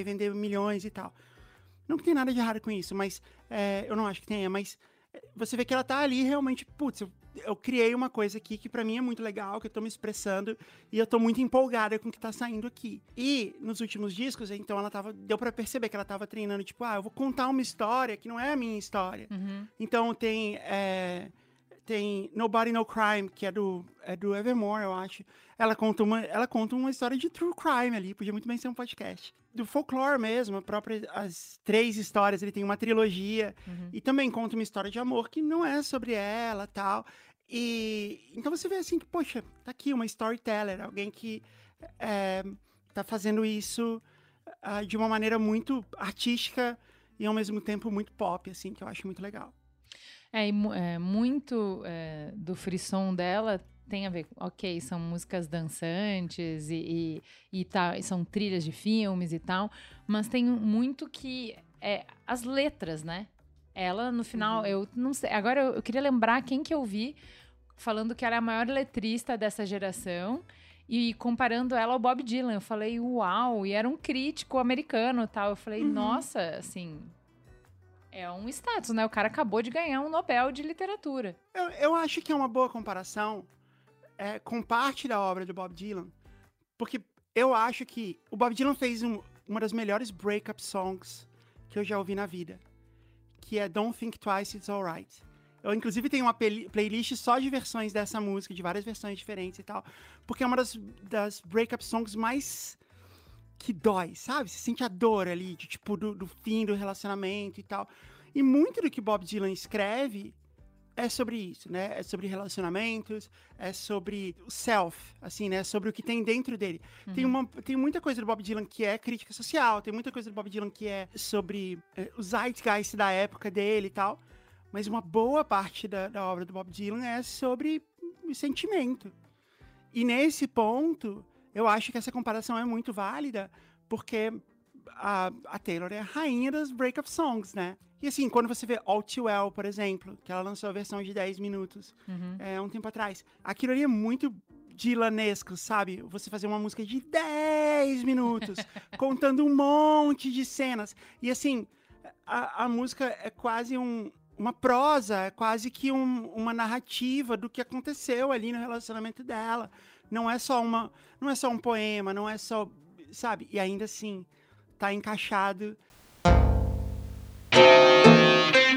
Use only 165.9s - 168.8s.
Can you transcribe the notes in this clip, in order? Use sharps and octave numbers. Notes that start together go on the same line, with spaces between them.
G1 C2 F3
D2 D#3 F#3 C4
E3 A#3 A4
C4 C5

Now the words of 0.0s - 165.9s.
vender milhões e tal. Não tem nada de errado com isso, mas é, eu não acho que tenha, mas é, você vê que ela tá ali realmente, putz, eu eu criei uma coisa aqui que para mim é muito legal, que eu tô me expressando e eu tô muito empolgada com o que tá saindo aqui. E nos últimos discos, então ela tava, deu para perceber que ela tava treinando, tipo, ah, eu vou contar uma história que não é a minha história. Uhum. Então tem é, tem Nobody No Crime, que é do, é do Evermore, eu acho. Ela conta, uma, ela conta uma história de true crime ali, podia muito bem ser um podcast. Do folclore mesmo, a própria, as três histórias, ele tem uma trilogia, uhum. e também conta uma história de amor que não é sobre ela tal. E então você vê assim que, poxa, tá aqui uma storyteller, alguém que é, tá fazendo isso uh, de uma maneira muito artística e ao mesmo tempo muito pop, assim, que eu acho muito legal. É, é muito é, do frisson dela tem a ver, ok, são músicas dançantes e, e, e, tá, são trilhas de filmes e tal, mas tem muito que é as letras, né? Ela, no final, uhum. eu não sei. Agora eu, eu, queria lembrar quem que eu vi falando que era a maior letrista dessa geração e comparando ela ao Bob Dylan. Eu falei, uau! E era um crítico americano tal. Eu falei, uhum. nossa, assim, é um status, né? O cara acabou de ganhar um Nobel de literatura. Eu, eu acho que é uma boa comparação é, com parte da obra do Bob Dylan, porque eu acho que o Bob Dylan fez um, uma das melhores breakup songs que eu já ouvi na vida, que é Don't Think Twice, It's Alright. Eu, inclusive, tenho uma playlist só de versões dessa música, de várias versões diferentes e tal, porque é uma das, das breakup songs mais que dói, sabe? Você sente a dor ali, de, tipo, do, do fim do relacionamento e tal. E muito do que Bob Dylan escreve é sobre isso, né? É sobre relacionamentos, é sobre o self, assim, né? Sobre o que tem dentro dele. Uhum. Tem, uma, tem muita coisa do Bob Dylan que é crítica social, tem muita coisa do Bob Dylan que é sobre é, o zeitgeist da época dele e tal. Mas uma boa parte da, da obra do Bob Dylan é sobre sentimento. E nesse ponto, eu acho que essa comparação é muito válida, porque a, a Taylor é a rainha das breakup songs, né? E assim, quando você vê All Too Well, por exemplo, que ela lançou a versão de 10 minutos uhum. é, um tempo atrás, aquilo ali é muito Dylanesco, sabe? Você fazer uma música de 10 minutos, contando um monte de cenas. E assim, a, a música é quase um, uma prosa, é quase que um, uma narrativa do que aconteceu ali no relacionamento dela. Não é só uma, não é só um poema, não é só, sabe? E ainda assim, tá encaixado